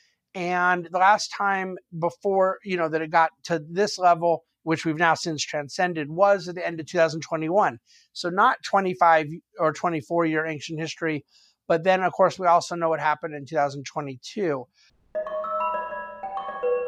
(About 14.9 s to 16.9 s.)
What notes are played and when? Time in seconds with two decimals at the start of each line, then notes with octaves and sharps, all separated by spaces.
15.15 D#5
15.27 C#6
15.44 E6
15.60 B5
15.74 D5
15.91 D5
16.23 G5
16.37 C#6
16.48 D5
16.63 B4